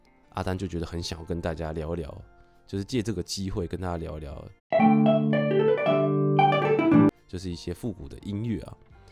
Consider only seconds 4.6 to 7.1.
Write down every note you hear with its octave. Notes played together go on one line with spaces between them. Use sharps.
E5
D3 A3 G5
E5
D5
G4
A4
B4
D5
D3 G3 E5
G5
D5
G4
A4
E4
A2 E3 G3 D4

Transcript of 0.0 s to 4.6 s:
阿丹就觉得很想要跟大家聊一聊，就是借这个机会跟大家聊一聊，